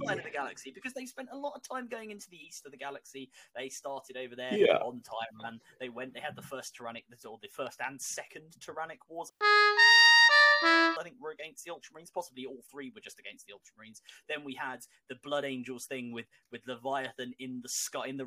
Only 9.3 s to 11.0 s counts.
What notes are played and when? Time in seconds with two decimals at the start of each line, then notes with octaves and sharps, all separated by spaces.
9.42 G#4
9.78 A#5
10.30 D5
10.63 E4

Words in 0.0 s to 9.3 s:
side of the galaxy because they spent a lot of time going into the east of the galaxy. They started over there Yeah. on time, and they went. They had the first Tyrannic, or the first and second Tyrannic wars.